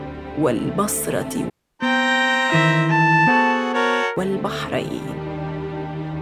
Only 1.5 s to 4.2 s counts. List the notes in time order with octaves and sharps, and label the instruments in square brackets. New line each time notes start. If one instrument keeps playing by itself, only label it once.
[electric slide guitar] B3 [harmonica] C4 C5 A#5 [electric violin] G5
[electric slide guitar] D#3 E3 E4 [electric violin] E5
[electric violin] A5
[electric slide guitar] B3 C5 F#5 [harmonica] F#4 G#4 A4
[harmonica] F#4 C#5 A5 [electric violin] A#4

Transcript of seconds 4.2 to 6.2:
والبحرين.